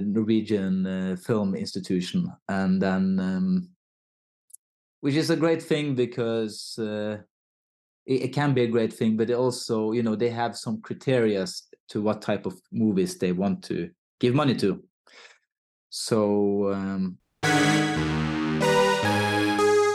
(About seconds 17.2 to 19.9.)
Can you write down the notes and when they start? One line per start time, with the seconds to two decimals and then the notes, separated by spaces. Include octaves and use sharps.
17.43 G#2 D3 D#3 F#5 G#6 B6
17.96 D#2
18.61 G3 B4 A#5
19.03 G#2 G#5
19.58 G#4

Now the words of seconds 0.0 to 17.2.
norwegian uh, film institution. And then um, which is a great thing because uh, it, it can be a great thing but also you know they have some criteria to what type of movies they want to give money to. So um,